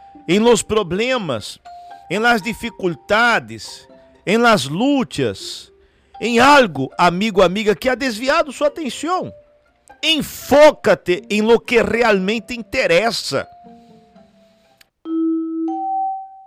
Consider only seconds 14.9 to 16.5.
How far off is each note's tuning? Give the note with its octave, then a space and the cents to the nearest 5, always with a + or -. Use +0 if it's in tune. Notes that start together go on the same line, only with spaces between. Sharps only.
E4 -25
G5 -30